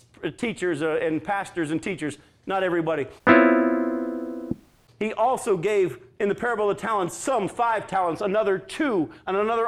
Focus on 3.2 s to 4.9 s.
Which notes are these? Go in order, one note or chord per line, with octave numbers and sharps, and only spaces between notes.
B3 C4 E4 F4 C#5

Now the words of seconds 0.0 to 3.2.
teachers uh, and pastors and teachers, not everybody.